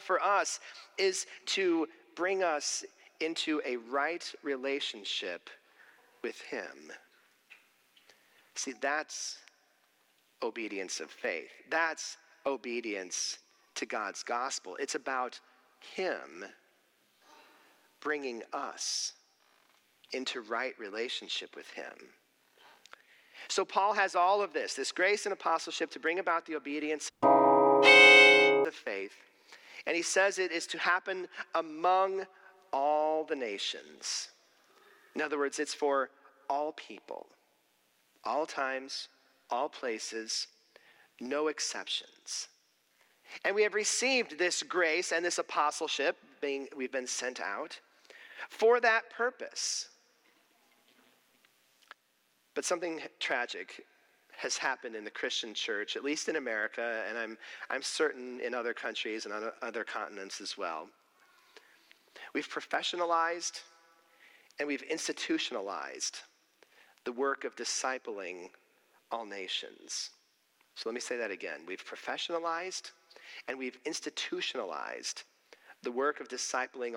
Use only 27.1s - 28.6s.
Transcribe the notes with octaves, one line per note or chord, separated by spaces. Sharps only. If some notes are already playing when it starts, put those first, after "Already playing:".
C#3 E3 D#4
C5 F#5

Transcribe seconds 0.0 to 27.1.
for us is to bring us into a right relationship with him. See, that's obedience of faith. That's obedience to God's gospel. It's about him bringing us into right relationship with him. So, Paul has all of this this grace and apostleship to bring about the obedience